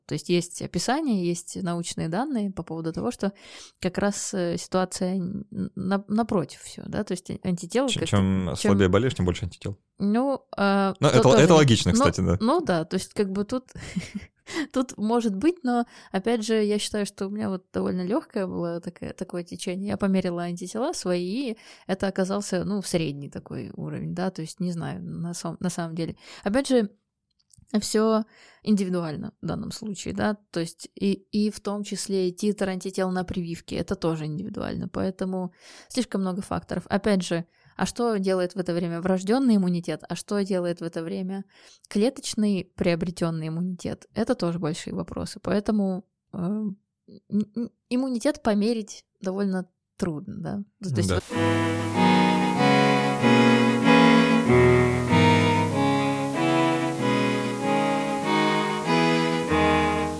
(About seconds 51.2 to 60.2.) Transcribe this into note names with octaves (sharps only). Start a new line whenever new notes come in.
G#2 E3 B3
D#3 F#3 B3 D#4 G#4
C#3 G#3 C#4 F#4 B4
B2 A#3 C#4 G#4 B4
E3 A#3 C#4 G#4 B4
E2 B2 F#3
G#2 E3 B3 D#4 A#4
C#3 G#3 C#4
C#3 E3 B3 E4
B2 G#3 C#4 G#4 B4
D#3 G#3 C#4 G#4
D#3 G#3 D#4 F#4
E3 B3 E4 G#4 B4
E2 D#3 G#3